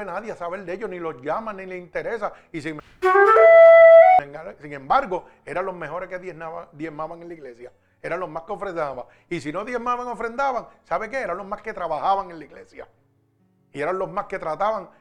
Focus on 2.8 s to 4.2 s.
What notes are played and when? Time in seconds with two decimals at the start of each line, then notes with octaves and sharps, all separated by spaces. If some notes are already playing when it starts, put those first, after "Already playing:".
3.03 F#4
3.14 G4
3.26 A4
3.36 E5
4.02 F#5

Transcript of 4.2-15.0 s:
embargo, eran los mejores que diezmaban en la iglesia. Eran los más que ofrendaban. Y si no diezmaban, ofrendaban, ¿sabe qué? Eran los más que trabajaban en la iglesia. Y eran los más que trataban